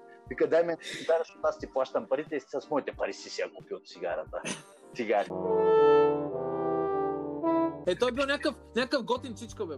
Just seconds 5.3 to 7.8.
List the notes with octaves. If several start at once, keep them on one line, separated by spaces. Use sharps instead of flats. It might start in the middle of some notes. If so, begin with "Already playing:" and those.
Already playing: F#2 E3
A4
E2 D3
E2 C3 E3 G4
E2 D3
E2 D3 E4